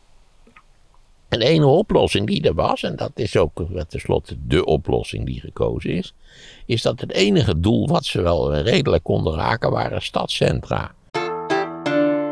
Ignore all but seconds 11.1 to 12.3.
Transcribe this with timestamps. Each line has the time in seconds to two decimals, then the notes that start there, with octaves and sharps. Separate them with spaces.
11.14 E2 F4 A4
11.50 E2 E4 G4
11.86 D3 D4 F4